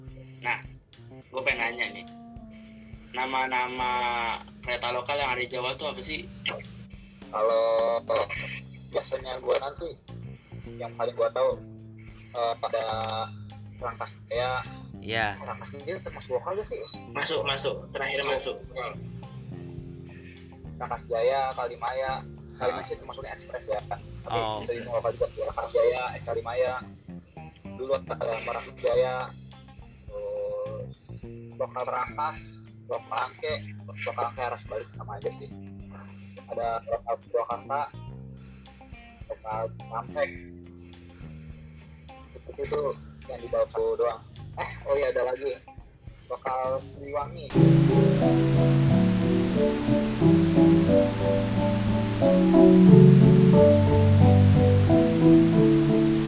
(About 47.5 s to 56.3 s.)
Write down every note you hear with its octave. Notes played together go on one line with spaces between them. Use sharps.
C#3 E3 G3 C#4
C#3 E3 G3 C#4
C#3 G3 B3 E4
C#3 G3 B3 E4
A2 F#3 B3 E4
A2 F#3 B3 E4
B2 A3 D4
B2 A3 D4
F#2 E3 G3 C#4 E4
F#2 E3 G3 C#4 E4
A2 G3 B3 D4
A2 G3 B3 D4
A2 G3 D4
A2 G3 D4
B2 F#3 C#4 E4
B2 F#3 C#4 E4
E2 C#3 F#3 A3
E2 C#3 F#3 A3
G2 D3 A3 D4
G2 D3 A3 D4
G2 D3 G3 B3
G2 D3 G3 B3
A2 E3 B3 E4
A2 E3 B3 E4
D3 A3 E4
D3 A3 E4